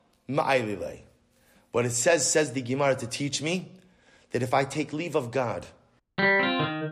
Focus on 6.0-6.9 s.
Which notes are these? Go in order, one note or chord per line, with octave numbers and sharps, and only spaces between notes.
G3
C4 F4
D#3